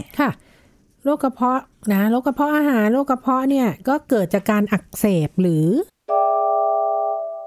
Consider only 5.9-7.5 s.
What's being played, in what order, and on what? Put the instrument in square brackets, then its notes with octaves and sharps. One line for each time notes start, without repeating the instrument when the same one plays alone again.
[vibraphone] G#4 D5 E5 G5 D6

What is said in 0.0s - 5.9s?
ค่ะโรคกระเพาะนะโรคกระเพาะอาหารโรคกระเพาะเนี่ยก็เกิดจากการอักเสบหรือ